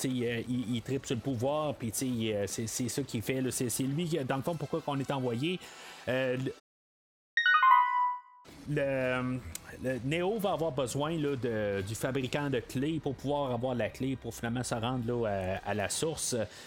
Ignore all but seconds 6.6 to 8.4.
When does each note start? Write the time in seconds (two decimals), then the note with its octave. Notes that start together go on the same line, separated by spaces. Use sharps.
7.37 A#6
7.46 F#6
7.54 D#6
7.63 C6
7.71 B5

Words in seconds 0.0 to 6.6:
il, euh, il, il tripe sur le pouvoir, puis euh, c'est ça qu'il fait. C'est lui, qui- dans le fond, pourquoi qu'on est envoyé. Euh,